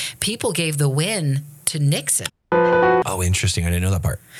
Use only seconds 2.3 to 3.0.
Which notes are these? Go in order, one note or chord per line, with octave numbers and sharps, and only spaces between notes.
F3 B4
B4
F#4